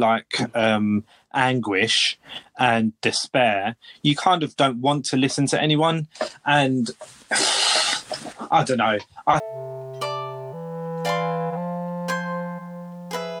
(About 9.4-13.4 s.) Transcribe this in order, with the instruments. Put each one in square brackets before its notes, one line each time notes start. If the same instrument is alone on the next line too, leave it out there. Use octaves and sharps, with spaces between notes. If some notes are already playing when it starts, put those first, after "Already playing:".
Already playing: [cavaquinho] A4 E5
[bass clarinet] C3
[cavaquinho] D5 A5 D6
[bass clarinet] E3
[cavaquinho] D5 F5 G#5 C6
[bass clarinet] E3
F3
[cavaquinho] C5 G#5 C6
[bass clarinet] F3
[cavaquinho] G#4 B4 E5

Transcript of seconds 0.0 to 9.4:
like um, anguish and despair, you kind of don't want to listen to anyone. And I don't know. I